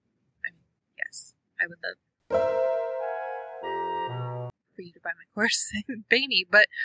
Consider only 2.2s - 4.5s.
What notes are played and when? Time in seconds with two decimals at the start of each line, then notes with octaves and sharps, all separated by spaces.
2.30 A#4 C5 E5
2.99 F5 F#5 G#5
3.62 F2 G4 A#5
4.08 B2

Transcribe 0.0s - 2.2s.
I mean, yes, I would love